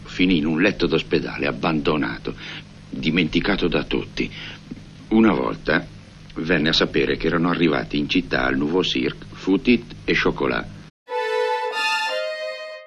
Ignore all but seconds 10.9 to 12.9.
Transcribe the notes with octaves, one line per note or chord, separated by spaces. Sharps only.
A4 B4 A5
A5 D#6 F6 A6
C5 D#5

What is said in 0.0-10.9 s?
Finì in un letto d'ospedale, abbandonato, dimenticato da tutti. Una volta venne a sapere che erano arrivati in città al Nouveau Cirque Foutit e Chocolat,